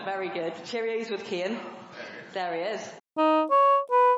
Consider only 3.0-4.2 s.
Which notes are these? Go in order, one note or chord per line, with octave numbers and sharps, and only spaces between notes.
D#4
C#5
B4